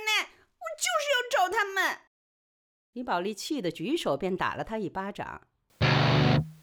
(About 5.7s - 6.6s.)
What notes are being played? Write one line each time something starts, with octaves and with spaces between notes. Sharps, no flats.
D2 B2